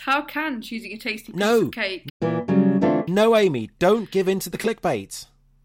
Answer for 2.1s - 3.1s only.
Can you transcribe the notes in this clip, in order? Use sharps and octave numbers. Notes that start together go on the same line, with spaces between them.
A#2 E3
C#3 F#3 G3
D3 E3 A3 C4 D4 F4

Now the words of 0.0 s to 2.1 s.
How can choosing a tasty piece no, of cake?